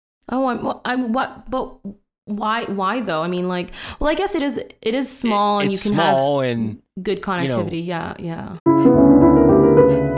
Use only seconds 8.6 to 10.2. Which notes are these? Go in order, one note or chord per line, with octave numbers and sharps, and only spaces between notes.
C#3 E4
B3
D2 C#4
D4
D2 E4
A#4
D2 G4
A#4
C#3 B4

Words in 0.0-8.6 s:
Oh, I'm, well, I'm what, but why, why though? I mean, like, well, I guess it is, it is small It- and you can small have and good you know, connectivity. yeah, yeah.